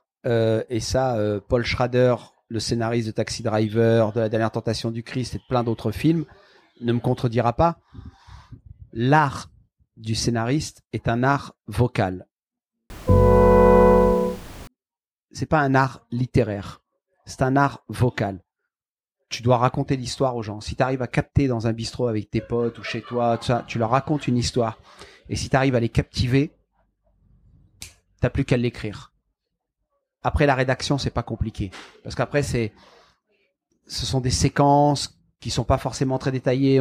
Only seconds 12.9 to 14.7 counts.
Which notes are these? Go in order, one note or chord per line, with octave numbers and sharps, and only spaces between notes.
F#1 F#3 A3 B4